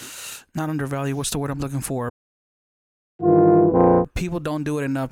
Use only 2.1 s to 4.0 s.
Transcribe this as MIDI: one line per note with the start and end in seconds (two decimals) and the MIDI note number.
3.22 3.66 43
3.22 3.66 51
3.22 3.66 52
3.22 3.66 65
3.71 3.99 34
3.71 3.99 41
3.71 3.99 53
3.71 3.99 60
3.71 3.99 71